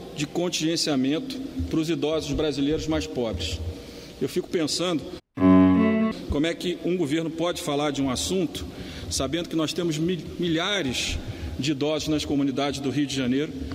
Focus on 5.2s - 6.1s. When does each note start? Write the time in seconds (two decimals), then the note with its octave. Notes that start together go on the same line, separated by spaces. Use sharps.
5.38 F#2
5.79 A3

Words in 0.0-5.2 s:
de contingenciamento para os idosos brasileiros mais pobres. Eu fico pensando